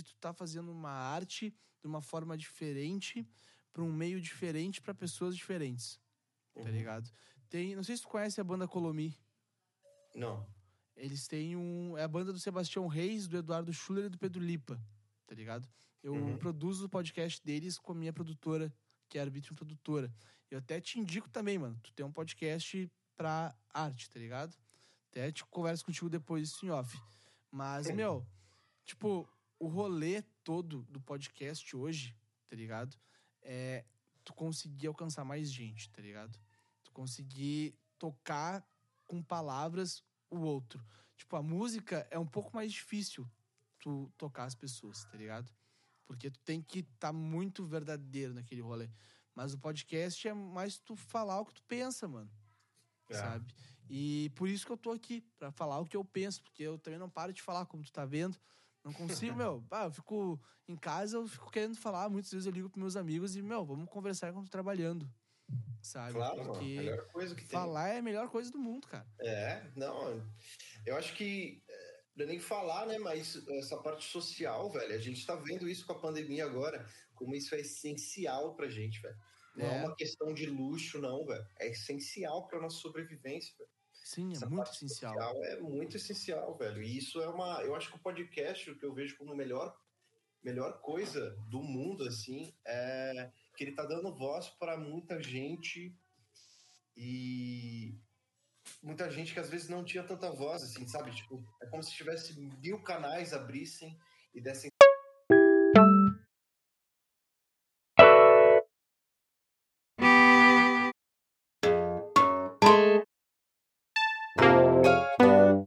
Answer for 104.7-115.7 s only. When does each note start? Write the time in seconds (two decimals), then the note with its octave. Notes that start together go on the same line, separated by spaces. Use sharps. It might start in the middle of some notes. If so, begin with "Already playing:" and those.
104.81 C#5
105.30 E4 G4 G#6
105.75 G3 A3 E6
107.99 F#4 A4 B4 D5 E5
110.00 B3 G4
111.63 F2 G#4
112.16 F#2 C#6
112.62 G#3 A3 A5 B5 C6
113.96 A5
114.38 F2 G#2 C3 A#3 E4 A5
114.84 G#4 C#5 F5
115.20 G2 B3 D4 F#4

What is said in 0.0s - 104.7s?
tu tá fazendo uma arte de uma forma diferente, pra um meio diferente, pra pessoas diferentes. Tá Uhum. ligado? Tem, não sei se tu conhece a banda Colomi. Não. Eles têm um. É a banda do Sebastião Reis, do Eduardo Schuller e do Pedro Lipa. Tá ligado? Eu Uhum. produzo o podcast deles com a minha produtora, que é a Arbitrum Produtora. Eu até te indico também, mano. Tu tem um podcast pra arte, tá ligado? Até te converso contigo depois isso em off. Mas, meu, tipo, o rolê todo do podcast hoje, tá ligado? É tu conseguir alcançar mais gente, tá ligado? Tu conseguir tocar com palavras o outro. Tipo, a música é um pouco mais difícil tu tocar as pessoas, tá ligado? Porque tu tem que estar tá muito verdadeiro naquele rolê. Mas o podcast é mais tu falar o que tu pensa, mano. É. Sabe? E por isso que eu tô aqui, pra falar o que eu penso, porque eu também não paro de falar, como tu tá vendo. Não consigo, meu. Ah, eu fico em casa, eu fico querendo falar. Muitas vezes eu ligo pros meus amigos e, meu, vamos conversar enquanto tô trabalhando. Sabe? Claro, mano. porque Melhor coisa que tem. falar é a melhor coisa do mundo, cara. É, não. Eu acho que. é, Não é nem falar, né? Mas essa parte social, velho. A gente tá vendo isso com a pandemia agora, como isso é essencial pra gente, velho. Não é, É. uma questão de luxo, não, velho. É essencial pra nossa sobrevivência, velho. Sim, é Essa muito parte essencial. É muito essencial, velho. E isso é uma. Eu acho que o podcast, o que eu vejo como a melhor, melhor coisa do mundo, assim, é que ele tá dando voz para muita gente e muita gente que às vezes não tinha tanta voz, assim, sabe? Tipo, é como se tivesse mil canais abrissem e dessem